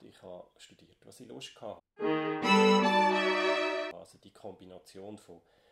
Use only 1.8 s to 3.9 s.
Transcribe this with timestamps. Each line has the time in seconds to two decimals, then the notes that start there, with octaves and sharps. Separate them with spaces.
2.00 D#3 G#4
2.41 G3 B3 A4 B5 E6
2.83 D#4 F#4 D5 A5
3.13 E5